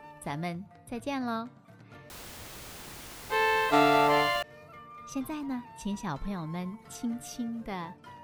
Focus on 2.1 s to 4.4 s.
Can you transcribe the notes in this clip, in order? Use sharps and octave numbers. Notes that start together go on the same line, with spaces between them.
A4 C5
D3 D4 E5 F5
D5 F5 C6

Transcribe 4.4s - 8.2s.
现在呢，请小朋友们轻轻的